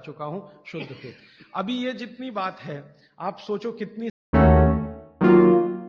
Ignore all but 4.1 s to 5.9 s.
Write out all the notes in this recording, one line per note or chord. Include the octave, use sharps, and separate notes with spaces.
D#2 D#3 A3 C#4 F#4
D#3 F#3 A#3 F4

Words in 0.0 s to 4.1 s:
चुका हूँ, शुद्ध पित्त अभी ये जितनी बात है, आप सोचो कितनी